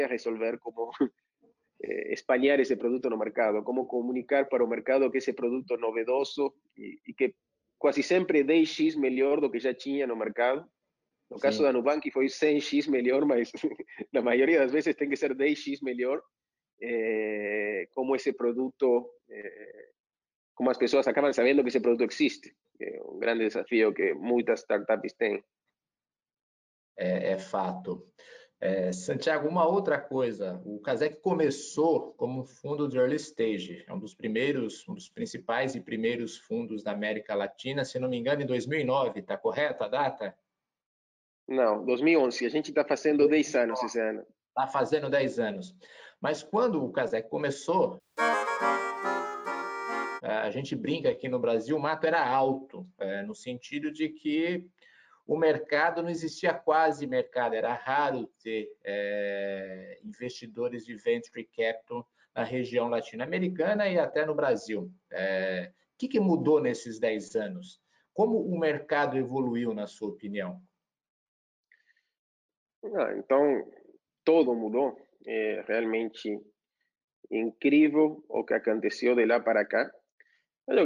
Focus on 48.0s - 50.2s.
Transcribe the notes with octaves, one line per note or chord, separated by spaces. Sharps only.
A#3 D#4 A#4 C#5
G#4 C5
A#4 C#5
G3 A#3 C#4 G4 A#4
G4
G3 C4 F4 G#4
G3 C#4 F4 G4 A#4
A#3 C#4 F4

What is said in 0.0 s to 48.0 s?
é resolver como eh, espalhar esse produto no mercado, como comunicar para o mercado que esse produto é novedoso e, e que quase sempre 10x melhor do que já tinha no mercado. No Sim. caso da Nubank foi 100x melhor, mas na maioria das vezes tem que ser 10x melhor, é, como esse produto, é, como as pessoas acabam sabendo que esse produto existe. É um grande desafio que muitas startups têm. É, é fato. É, Santiago, uma outra coisa, o Casec começou como um fundo de early stage, é um dos primeiros, um dos principais e primeiros fundos da América Latina, se não me engano, em 2009, está correta a data? Não, 2011, a gente está fazendo 10 anos esse ano. Está fazendo 10 anos. Mas quando o Casec começou,